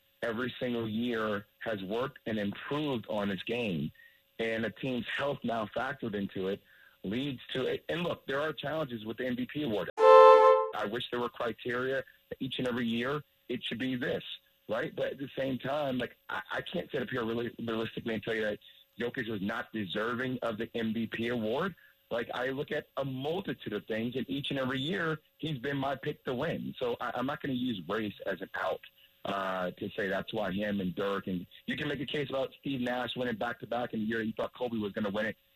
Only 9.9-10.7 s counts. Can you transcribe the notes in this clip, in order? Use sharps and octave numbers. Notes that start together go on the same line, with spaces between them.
A4 C5